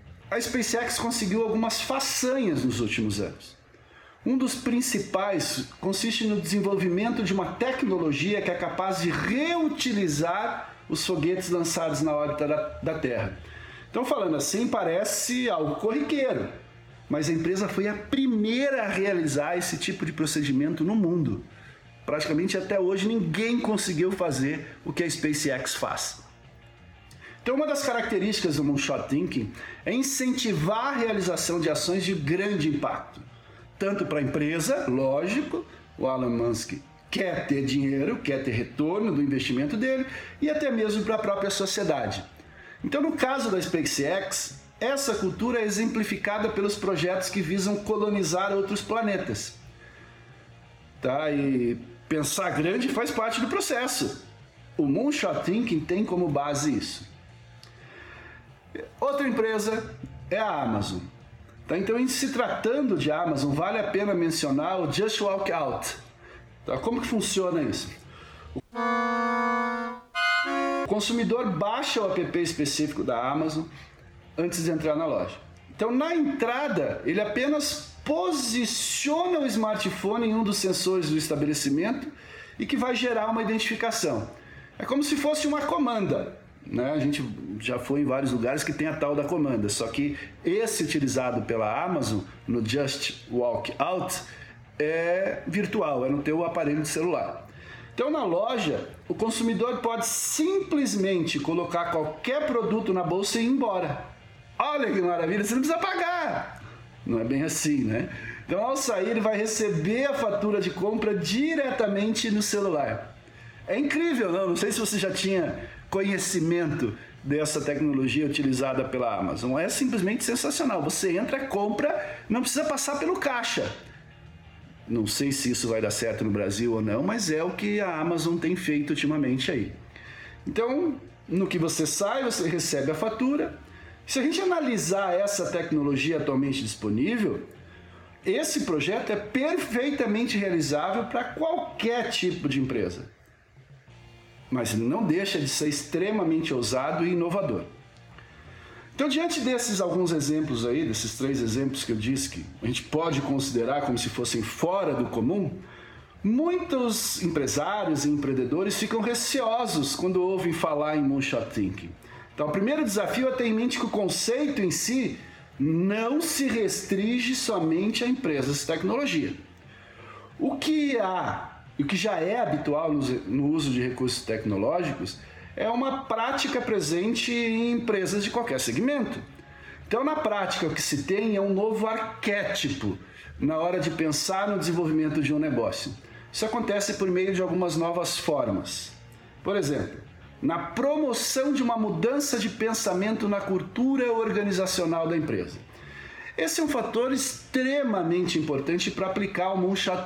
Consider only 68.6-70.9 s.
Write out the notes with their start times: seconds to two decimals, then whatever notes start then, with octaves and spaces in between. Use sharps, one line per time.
68.74 A#3 B3
70.15 F5 C6 D#6 F#6
70.46 C#4 F4 C#5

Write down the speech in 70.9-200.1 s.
consumidor baixa o app específico da Amazon antes de entrar na loja. Então, na entrada, ele apenas posiciona o smartphone em um dos sensores do estabelecimento e que vai gerar uma identificação. É como se fosse uma comanda. Né? A gente já foi em vários lugares que tem a tal da comanda, só que esse utilizado pela Amazon no Just Walk Out é virtual, é no teu aparelho de celular. Então na loja, o consumidor pode simplesmente colocar qualquer produto na bolsa e ir embora. Olha que maravilha, você não precisa pagar. Não é bem assim, né? Então ao sair ele vai receber a fatura de compra diretamente no celular. É incrível, não? Não sei se você já tinha conhecimento dessa tecnologia utilizada pela Amazon. É simplesmente sensacional. Você entra, compra, não precisa passar pelo caixa. Não sei se isso vai dar certo no Brasil ou não, mas é o que a Amazon tem feito ultimamente aí. Então, no que você sai, você recebe a fatura. Se a gente analisar essa tecnologia atualmente disponível, esse projeto é perfeitamente realizável para qualquer tipo de empresa mas não deixa de ser extremamente ousado e inovador. Então, diante desses alguns exemplos aí, desses três exemplos que eu disse que a gente pode considerar como se fossem fora do comum, muitos empresários e empreendedores ficam receosos quando ouvem falar em moonshot thinking. Então, o primeiro desafio é ter em mente que o conceito em si não se restringe somente a empresas de tecnologia. O que há o que já é habitual no uso de recursos tecnológicos é uma prática presente em empresas de qualquer segmento. Então, na prática, o que se tem é um novo arquétipo na hora de pensar no desenvolvimento de um negócio. Isso acontece por meio de algumas novas formas. Por exemplo, na promoção de uma mudança de pensamento na cultura organizacional da empresa. Esse é um fator extremamente importante para aplicar o Moonshot